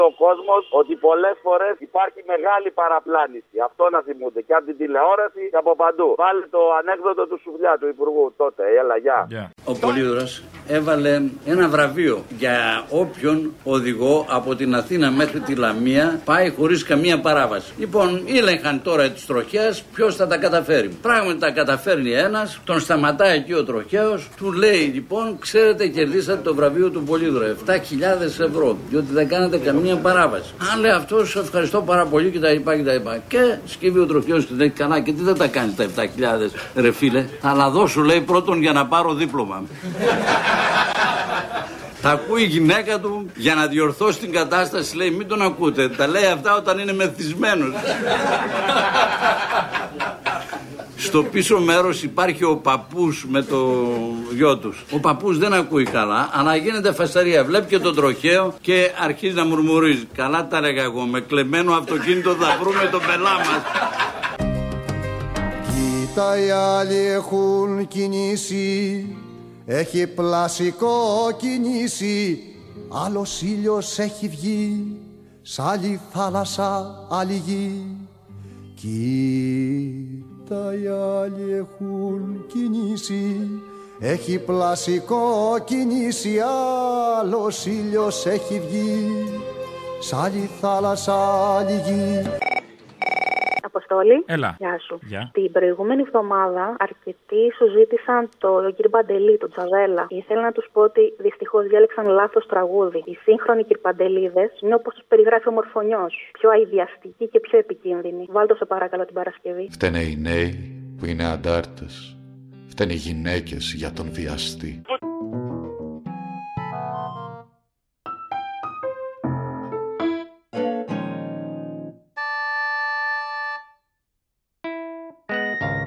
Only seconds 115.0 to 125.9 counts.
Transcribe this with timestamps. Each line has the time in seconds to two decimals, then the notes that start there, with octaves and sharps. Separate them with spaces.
115.02 E4
115.20 A2
115.33 B2
115.50 E2
115.64 A#4
115.79 D#2
116.06 E3 F#3 C4 G#5
116.57 A#2 C#3 F3 A4 B5
116.72 A3 B3
116.92 C6
117.15 A#3
118.06 E6
118.31 G5
118.63 D#6
118.83 C5
119.24 F1
119.72 A4
120.00 E4
120.53 A#3 D4 A4 B4 C#5 F5
120.88 A#2 D#3 F3 G#3 C#4 D#4
122.17 D5 A5
124.64 E4
125.29 G#3 B3 F#5 A#6
125.61 G#1 C#2 F5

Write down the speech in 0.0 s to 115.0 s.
ο κόσμος ότι πολλές φορές υπάρχει μεγάλη παραπλάνηση. Αυτό να θυμούνται και από την τηλεόραση και από παντού. Βάλε το ανέκδοτο του Σουφλιά του Υπουργού τότε. Έλα, γεια. Ο Πολύδωρας έβαλε ένα βραβείο για όποιον οδηγό από την Αθήνα μέχρι τη Λαμία πάει χωρίς καμία παράβαση. Λοιπόν, ήλεγχαν τώρα τις τροχές ποιος θα τα καταφέρει. Πράγματι τα καταφέρνει ένας, τον σταματάει εκεί ο τροχαίος, του λέει λοιπόν, ξέρετε κερδίσατε το βραβείο του Πολύδωρα, 7.000 ευρώ, διότι δεν κάνατε καμία παράβαση. Αν λέει αυτός, ευχαριστώ πάρα πολύ και τα λοιπά και τα λοιπά. Και σκύβει ο τροχαίος και λέει, καλά και τι δεν τα κάνεις τα 7.000 ρε φίλε, αλλά δώσου λέει πρώτον για να πάρω δίπλωμα. Τα ακούει η γυναίκα του για να διορθώσει την κατάσταση. Λέει: Μην τον ακούτε. Τα λέει αυτά όταν είναι μεθυσμένος. Στο πίσω μέρος υπάρχει ο παππούς με το γιο τους. Ο παππούς δεν ακούει καλά, αλλά γίνεται φασαρία. Βλέπει και τον τροχαίο και αρχίζει να μουρμουρίζει. Καλά τα έλεγα εγώ. Με κλεμμένο αυτοκίνητο θα βρούμε τον πελά μας. Κοίτα οι άλλοι έχουν κινήσει Έχει πλασικό κινήσει Άλλος ήλιος έχει βγει Σ' άλλη θάλασσα άλλη γη Κοίτα οι άλλοι έχουν κινήσει. Έχει πλασικό κινήσει Άλλος ήλιος έχει βγει. Σ' άλλη θάλασσα άλλη γη Αποστόλη. Έλα. Γεια σου. Γεια. Την προηγούμενη εβδομάδα αρκετοί σου ζήτησαν το κύριο Παντελή, τον Τζαβέλα. Ήθελα να τους πω ότι δυστυχώς διάλεξαν λάθος τραγούδι. Οι σύγχρονοι κυρπαντελίδε είναι όπως τους περιγράφει ο Μορφωνιός. Πιο αειδιαστικοί και πιο επικίνδυνοι. Βάλτε σε παρακαλώ την Παρασκευή. Φταίνε οι νέοι που είναι αντάρτες. Φταίνε οι γυναίκες για τον βιαστή. Που